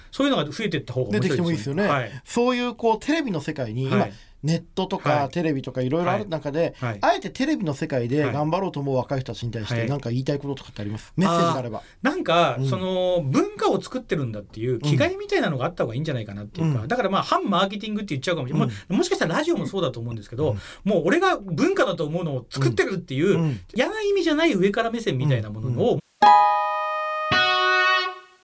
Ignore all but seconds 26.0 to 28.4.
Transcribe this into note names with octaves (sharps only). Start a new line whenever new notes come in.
D#5 G#5 B5
F#4